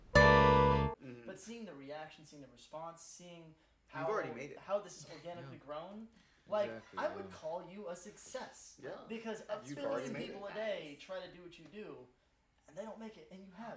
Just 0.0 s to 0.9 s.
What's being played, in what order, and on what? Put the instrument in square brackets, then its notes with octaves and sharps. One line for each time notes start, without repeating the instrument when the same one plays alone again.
[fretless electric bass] C#2 [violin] A3 A#3 [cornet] B4 [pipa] D5